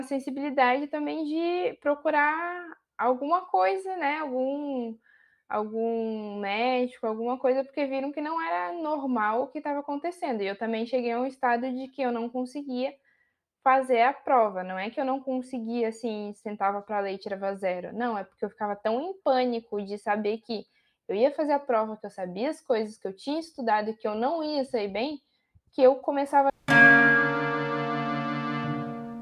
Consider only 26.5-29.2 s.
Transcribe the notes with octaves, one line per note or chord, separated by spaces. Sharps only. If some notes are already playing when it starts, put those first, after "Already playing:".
D3 A#3 C#4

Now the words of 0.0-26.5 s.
a sensibilidade também de procurar alguma coisa, né? Algum algum médico, alguma coisa, porque viram que não era normal o que estava acontecendo. E eu também cheguei a um estado de que eu não conseguia fazer a prova. Não é que eu não conseguia, assim, sentava para ler e tirava zero. Não, é porque eu ficava tão em pânico de saber que eu ia fazer a prova, que eu sabia as coisas, que eu tinha estudado e que eu não ia sair bem, que eu começava